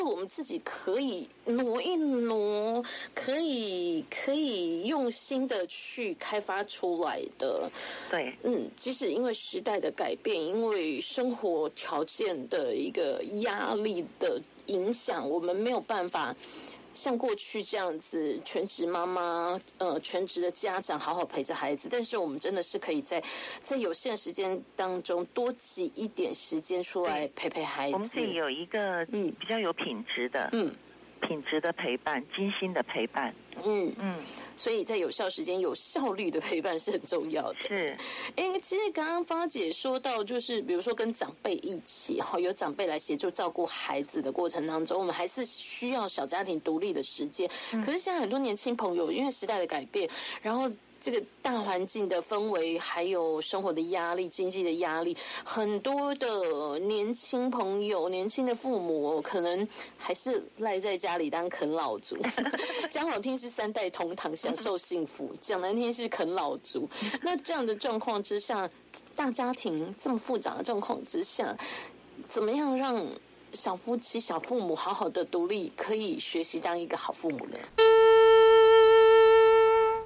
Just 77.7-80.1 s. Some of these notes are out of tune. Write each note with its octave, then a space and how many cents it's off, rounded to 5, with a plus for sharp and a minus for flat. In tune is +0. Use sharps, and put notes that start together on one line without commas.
A4 +25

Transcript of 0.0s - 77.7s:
我们自己可以挪一挪，可以可以用心的去开发出来的。对，嗯，即使因为时代的改变，因为生活条件的一个压力的影响，我们没有办法。像过去这样子，全职妈妈，呃，全职的家长好好陪着孩子，但是我们真的是可以在在有限时间当中多挤一点时间出来陪陪孩子。我们自己有一个嗯比较有品质的，嗯品质的陪伴，精心的陪伴，嗯，嗯，所以在有效时间、有效率的陪伴是很重要的。是，哎，其实刚刚芳姐说到，就是比如说跟长辈一起哈，有长辈来协助照顾孩子的过程当中，我们还是需要小家庭独立的时间。可是现在很多年轻朋友，因为时代的改变，然后。这个大环境的氛围，还有生活的压力、经济的压力，很多的年轻朋友、年轻的父母，可能还是赖在家里当啃老族。讲好听是三代同堂，享受幸福；讲难听是啃老族。那这样的状况之下，大家庭这么复杂的状况之下，怎么样让小夫妻、小父母好好的独立，可以学习当一个好父母呢？